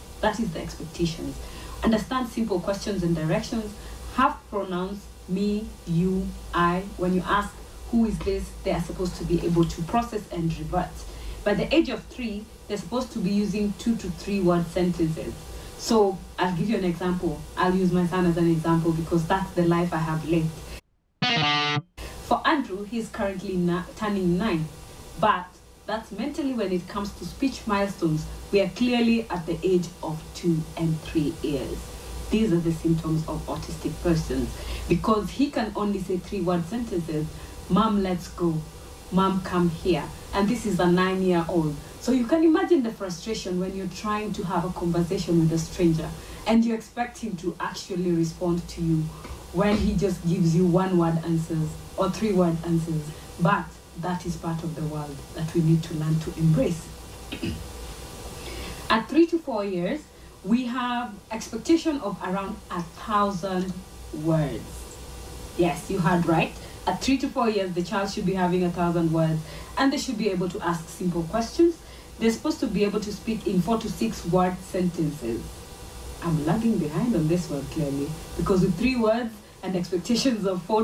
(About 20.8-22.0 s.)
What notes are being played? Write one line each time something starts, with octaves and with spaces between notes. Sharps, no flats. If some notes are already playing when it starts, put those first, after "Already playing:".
B3
A#3
D#3
D3